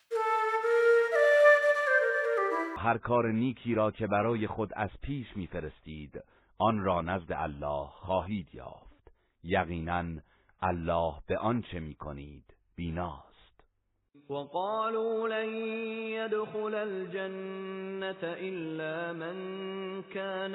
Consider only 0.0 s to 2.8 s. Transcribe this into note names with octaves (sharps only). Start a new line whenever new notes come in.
A#4
A4
A#4
E5
D5
D5
D5
C5
A#4
D5
A#4
G4
E4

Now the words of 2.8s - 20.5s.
هر کار نیکی را که برای خود از پیش میفرستید آن را نزد الله خواهید یافت. یقینا الله به آنچه می‌کنید بیناست. وقالوا لن يدخل الجنة إلا من كان